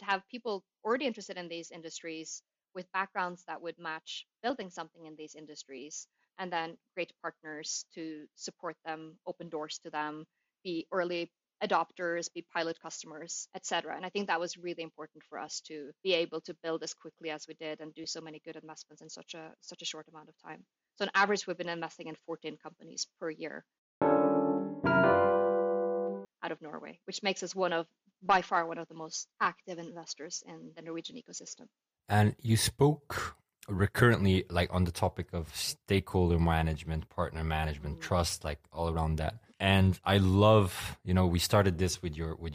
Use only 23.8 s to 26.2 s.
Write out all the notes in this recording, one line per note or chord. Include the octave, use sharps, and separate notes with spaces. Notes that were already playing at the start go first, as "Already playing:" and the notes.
D#3 G3 C#4 D4 F4 A4
F#2 C3 D#3 E4 A#4 F6
G3 F4 G4 B4